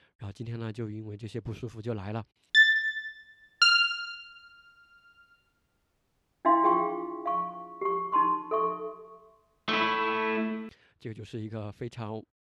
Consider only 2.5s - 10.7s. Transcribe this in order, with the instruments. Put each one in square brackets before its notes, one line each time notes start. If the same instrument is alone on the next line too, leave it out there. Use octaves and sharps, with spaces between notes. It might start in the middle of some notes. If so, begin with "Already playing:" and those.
[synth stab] A6
F6
[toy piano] D4 E4 E5 F5 G5 C6
F4 G#4 F5 G5 C6 C#6
F5 C#6
G4 C#6
D#4 A5 C6 C#6
A4 E5 C#6
[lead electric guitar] A3 E4